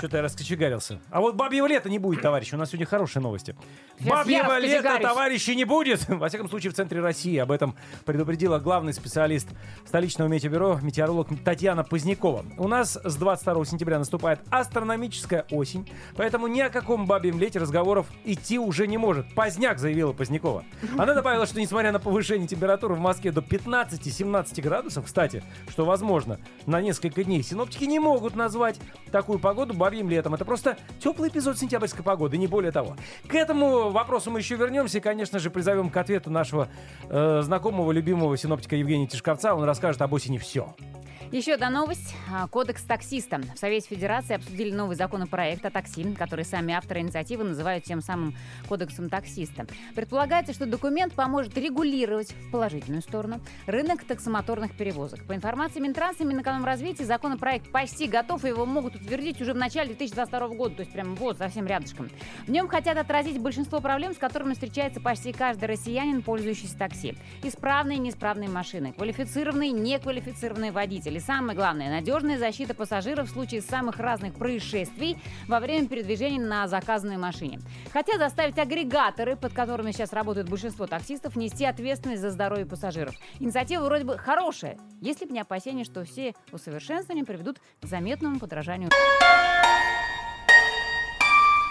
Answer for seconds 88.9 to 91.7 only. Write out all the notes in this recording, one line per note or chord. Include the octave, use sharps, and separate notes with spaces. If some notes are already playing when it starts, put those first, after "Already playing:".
C#5
F4
A#5
A#5
D6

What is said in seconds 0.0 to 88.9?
Что-то я раскочегарился. А вот бабьего лета не будет, товарищи. У нас сегодня хорошие новости. Бабьего лета, раскочегарюсь. Товарищи, не будет. Во всяком случае, в центре России. Об этом предупредила главный специалист столичного метеобюро, метеоролог Татьяна Позднякова. У нас с 22 сентября наступает астрономическая осень, поэтому ни о каком бабьем лете разговоров идти уже не может. Поздняк, заявила Позднякова. Она добавила, что несмотря на повышение температуры в Москве до 15-17 градусов, кстати, что возможно на несколько дней, синоптики не могут назвать такую погоду бабьим летом. Это просто теплый эпизод сентябрьской погоды, не более того. К этому вопросу мы еще вернемся. Конечно конечно же, призовем к ответу нашего э, знакомого, любимого синоптика Евгения Тишковца. Он расскажет об осени все. Еще одна новость. А, Кодекс таксиста. В Совете Федерации обсудили новый законопроект о такси, который сами авторы инициативы называют тем самым Кодексом таксиста. Предполагается, что документ поможет регулировать в положительную сторону рынок таксомоторных перевозок. По информации Минтранса и Минэкономразвития, законопроект почти готов, и его могут утвердить уже в начале 2022 года, то есть прямо вот, совсем рядышком. В нем хотят отразить большинство проблем, с которыми встречается почти каждый россиянин, пользующийся такси. Исправные и неисправные машины, квалифицированные и неквалифицированные водители. Самое главное, надежная защита пассажиров в случае самых разных происшествий во время передвижения на заказанной машине. Хотят заставить агрегаторы, под которыми сейчас работает большинство таксистов, нести ответственность за здоровье пассажиров. Инициатива вроде бы хорошая, если бы не опасения, что все усовершенствования приведут к заметному подражанию